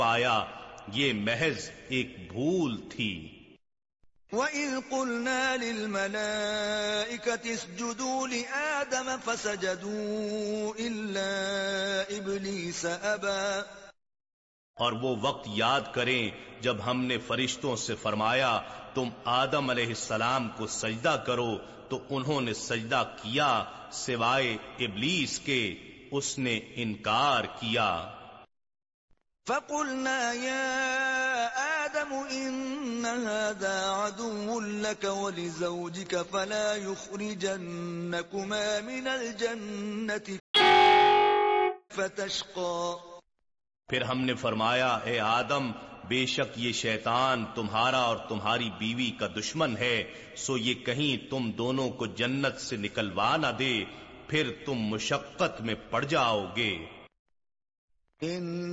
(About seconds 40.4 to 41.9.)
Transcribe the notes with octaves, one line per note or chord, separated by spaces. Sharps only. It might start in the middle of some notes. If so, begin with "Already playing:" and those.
F#4 G#4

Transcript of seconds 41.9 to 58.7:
فتشقى۔ پھر ہم نے فرمایا اے آدم بے شک یہ شیطان تمہارا اور تمہاری بیوی کا دشمن ہے سو یہ کہیں تم دونوں کو جنت سے نکلوا نہ دے پھر تم مشقت میں پڑ جاؤ گے۔ ان